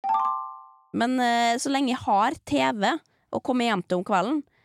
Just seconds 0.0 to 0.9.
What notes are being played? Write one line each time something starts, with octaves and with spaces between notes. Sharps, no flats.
G5
A5
D6
C6
D6